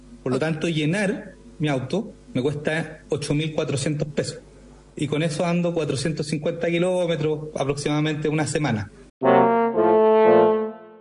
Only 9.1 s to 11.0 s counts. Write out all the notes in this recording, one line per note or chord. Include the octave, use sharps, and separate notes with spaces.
C3 F#3 A#3
A2 F3 A3
A#2 F3